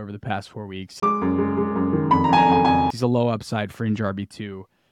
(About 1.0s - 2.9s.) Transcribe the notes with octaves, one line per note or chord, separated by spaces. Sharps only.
G#3 D6
F#2
G#3
G#3
F#2
D#3
F2 B5
A#5
F2 G#5
A#5
F2
G#5
F2 G#5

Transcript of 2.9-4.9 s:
He's a low upside fringe RB2